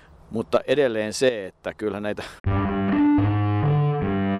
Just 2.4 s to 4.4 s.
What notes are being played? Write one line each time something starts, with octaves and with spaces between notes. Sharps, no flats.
G2
G2
D4
G#2
D3
G2